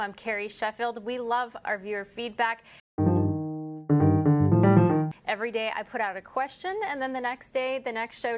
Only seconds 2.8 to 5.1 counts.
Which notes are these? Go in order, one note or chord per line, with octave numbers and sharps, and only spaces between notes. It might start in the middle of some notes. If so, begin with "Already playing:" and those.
G2 D#3
F3
D#3
D3
G2 D#3
D3
G2
A2 F3
G3
F3
D#3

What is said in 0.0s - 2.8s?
I'm Carrie Sheffield. We love our viewer feedback.